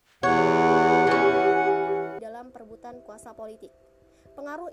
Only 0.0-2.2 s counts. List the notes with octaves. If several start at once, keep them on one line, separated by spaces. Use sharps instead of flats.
E2 G4 C#5 F#5
E3 C#4